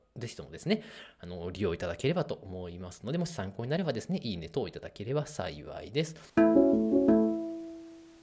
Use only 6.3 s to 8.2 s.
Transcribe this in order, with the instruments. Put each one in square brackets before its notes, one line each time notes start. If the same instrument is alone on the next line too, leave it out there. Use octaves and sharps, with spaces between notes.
[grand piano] A3 [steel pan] E4
[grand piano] C#4 F#4 C#5
A3
C#4 F#4 C#5
[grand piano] A3 [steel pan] E4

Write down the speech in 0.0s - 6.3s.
ぜひともですね、あの、利用いただければと思いますので、もし参考になればですね、いいね等をいただければ幸いです。